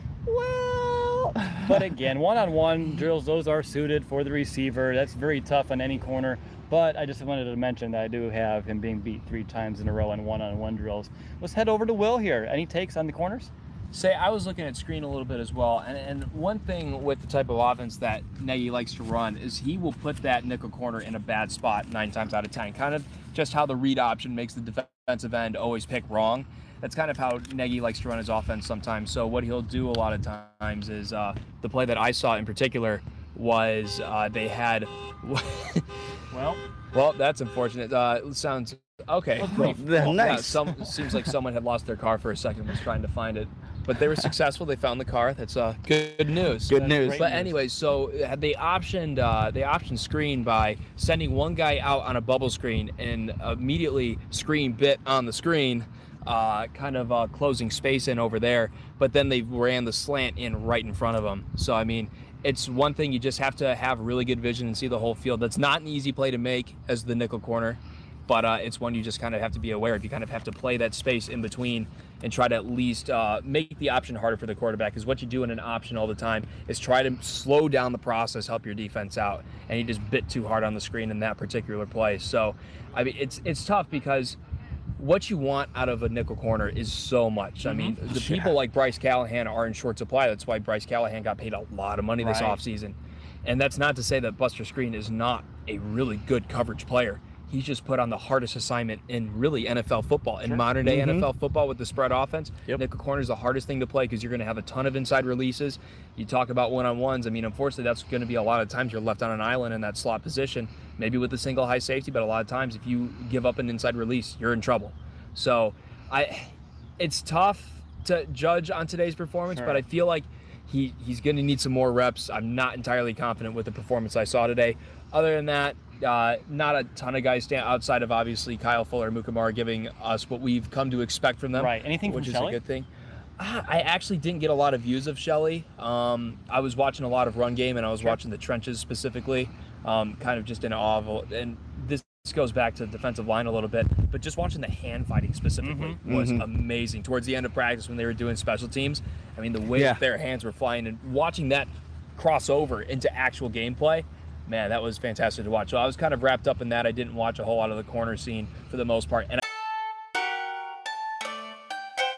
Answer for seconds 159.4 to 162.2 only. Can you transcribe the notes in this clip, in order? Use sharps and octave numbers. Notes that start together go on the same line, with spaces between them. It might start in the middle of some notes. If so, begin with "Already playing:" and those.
A4 A5
F#4 G4 A#4 F#5
A5
A3 D5
G5
C5 F#5 G5